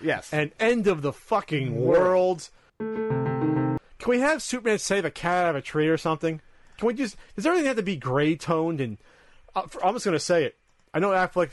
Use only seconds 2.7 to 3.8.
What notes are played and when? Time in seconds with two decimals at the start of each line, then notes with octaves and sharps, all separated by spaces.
2.80 A3
2.96 A3
3.10 C3
3.26 C3
3.41 D#3
3.56 C3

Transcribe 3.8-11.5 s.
Can we have Superman save a cat out of a tree or something? Can we just? Does everything have to be gray toned? And uh, for- I'm just going to say it. I know Affleck.